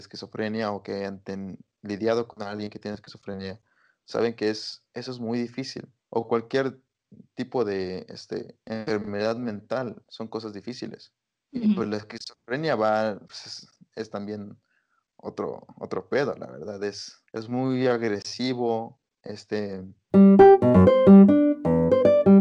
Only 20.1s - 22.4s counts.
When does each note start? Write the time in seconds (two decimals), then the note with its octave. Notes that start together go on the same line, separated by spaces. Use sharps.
20.14 G3
20.39 G4
20.62 B2
20.74 F#2
20.87 C5
21.07 G3
21.28 D4
21.65 E2
21.91 C5
22.05 D5
22.26 G3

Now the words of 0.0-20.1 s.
esquizofrenia o que hayan lidiado con alguien que tiene esquizofrenia, saben que es, eso es muy difícil. O cualquier tipo de este, enfermedad mental son cosas difíciles. Y pues la esquizofrenia va, pues, es, también otro, otro pedo, la verdad. Es, es muy agresivo, este,